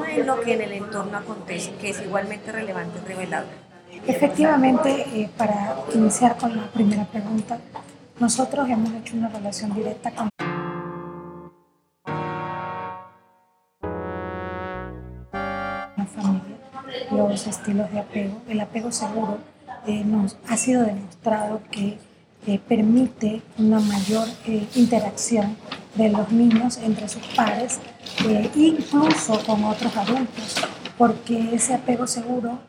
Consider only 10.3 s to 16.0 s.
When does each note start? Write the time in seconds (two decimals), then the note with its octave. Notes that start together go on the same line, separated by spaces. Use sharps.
10.39 E2 D3 F3
12.07 G2 A#2 D#3 F#3
13.83 F2 G#2 F3 F#3 D#4 G#4 B4
14.74 B1
15.34 G1 G3 C#4 D5 F5 G5